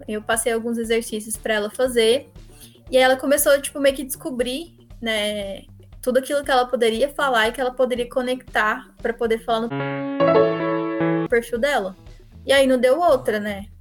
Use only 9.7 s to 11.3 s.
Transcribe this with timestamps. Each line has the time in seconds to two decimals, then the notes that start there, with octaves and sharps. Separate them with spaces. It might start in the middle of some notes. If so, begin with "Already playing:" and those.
Already playing: C#3
9.80 C#4
10.20 E3 C#5
10.28 E5
10.35 A4 C#5
10.60 E4
11.00 E3